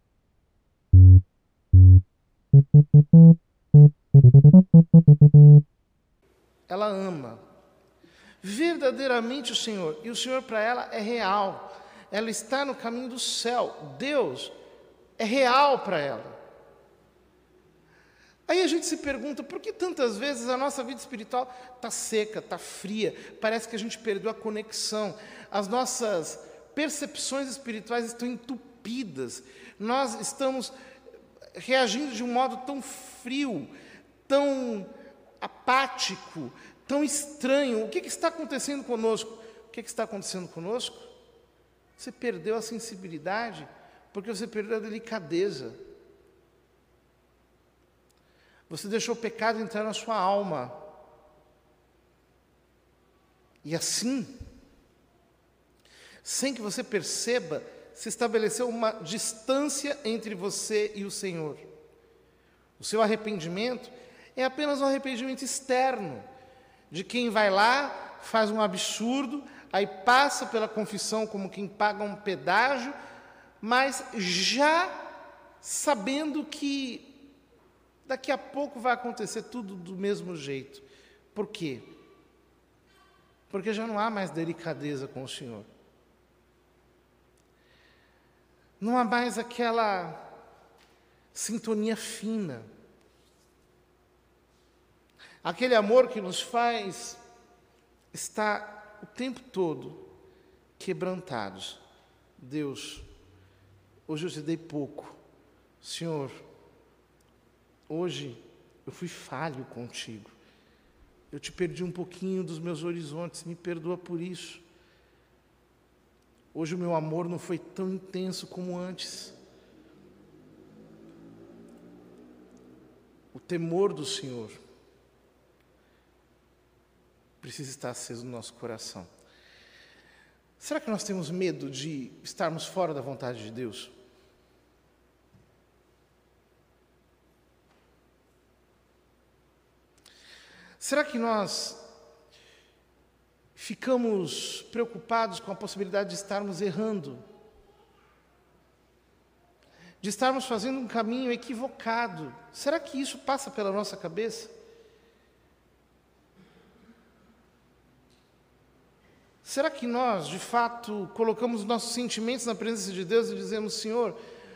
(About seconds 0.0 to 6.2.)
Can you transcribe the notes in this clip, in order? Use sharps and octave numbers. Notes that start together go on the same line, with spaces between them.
F#2
F#2
C#3
D3
D3
E3
D3
C#3
B2
C#3
D3
F#3
E3
E3
D3
D3
D3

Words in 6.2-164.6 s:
Ela ama verdadeiramente o Senhor, e o Senhor para ela é real ela está no caminho do céu. Deus é real para ela. Aí a gente se pergunta por que tantas vezes a nossa vida espiritual está seca, está fria, parece que a gente perdeu a conexão, as nossas percepções espirituais estão entupidas, nós estamos reagindo de um modo tão frio, tão apático, tão estranho. O que, que está acontecendo conosco? O que, que está acontecendo conosco? Você perdeu a sensibilidade porque você perdeu a delicadeza. Você deixou o pecado entrar na sua alma. E assim, sem que você perceba, se estabeleceu uma distância entre você e o Senhor. O seu arrependimento é apenas um arrependimento externo, de quem vai lá, faz um absurdo, aí passa pela confissão como quem paga um pedágio, mas já sabendo que daqui a pouco vai acontecer tudo do mesmo jeito. Por quê? Porque já não há mais delicadeza com o Senhor. Não há mais aquela sintonia fina. Aquele amor que nos faz estar o tempo todo quebrantados. Deus, hoje eu te dei pouco. Senhor, hoje eu fui falho contigo. Eu te perdi um pouquinho dos meus horizontes, me perdoa por isso. Hoje o meu amor não foi tão intenso como antes. O temor do Senhor precisa estar aceso no nosso coração. Será que nós temos medo de estarmos fora da vontade de Deus? Será que nós ficamos preocupados com a possibilidade de estarmos errando? De estarmos fazendo um caminho equivocado? Será que isso passa pela nossa cabeça? Será que nós, de fato, colocamos nossos sentimentos na presença de Deus e dizemos, Senhor,